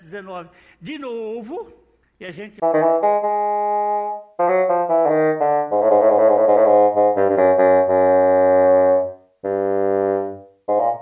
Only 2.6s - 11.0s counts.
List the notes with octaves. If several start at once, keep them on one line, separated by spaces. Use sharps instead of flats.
E3
D#3
E3
G#3
G#3
F3
F#3
F3
E3
D3
D#3
D3
G#2
A2
G#2
A2
G#2
A2
G#2
A2
G#2
A2
G#2
G#2
G2
G2
F#2
F#2
F#2
G2
G#2
A#2